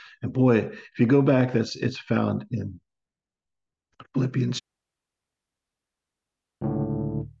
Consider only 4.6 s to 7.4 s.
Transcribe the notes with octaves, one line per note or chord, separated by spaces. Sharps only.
C#2 A2 D3